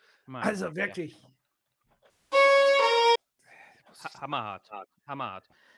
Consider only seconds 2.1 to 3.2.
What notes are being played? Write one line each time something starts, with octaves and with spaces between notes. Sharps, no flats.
C#5
A#4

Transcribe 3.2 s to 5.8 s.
Ha hammerhart.